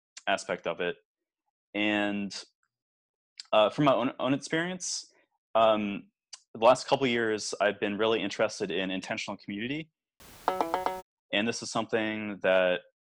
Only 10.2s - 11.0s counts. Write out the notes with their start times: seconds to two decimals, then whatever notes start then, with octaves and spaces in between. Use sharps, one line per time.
10.48 F#3
10.61 E3
10.74 F#3
10.86 F#3